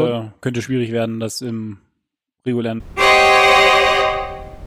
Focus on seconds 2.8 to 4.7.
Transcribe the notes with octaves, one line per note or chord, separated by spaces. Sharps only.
G4 C5 C#5 D#5 F#5 G5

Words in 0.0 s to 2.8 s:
Anson- könnte schwierig werden, das im regulären